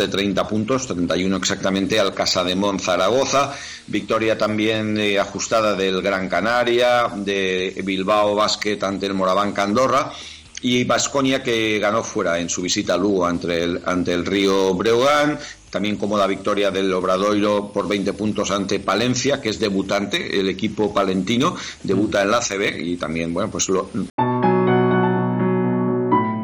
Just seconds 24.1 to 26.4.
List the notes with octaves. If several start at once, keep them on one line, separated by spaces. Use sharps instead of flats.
B2 A5
F#3 G#5
B2 F#5
F#3 F#5
A5
B2
F#3
B2
F#3
A2 B5